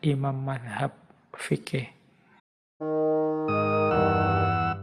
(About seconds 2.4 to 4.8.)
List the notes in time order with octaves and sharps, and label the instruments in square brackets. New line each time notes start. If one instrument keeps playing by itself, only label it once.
[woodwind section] D#3
[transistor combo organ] G#2 D#6
[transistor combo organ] E2 F#5 E6 [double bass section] G2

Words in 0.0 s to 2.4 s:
imam madhab fikih